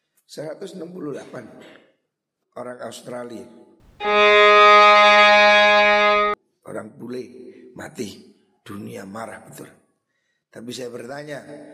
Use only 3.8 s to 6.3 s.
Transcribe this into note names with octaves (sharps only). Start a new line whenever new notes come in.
G#3 G#4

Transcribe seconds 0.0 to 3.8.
168 orang Australia,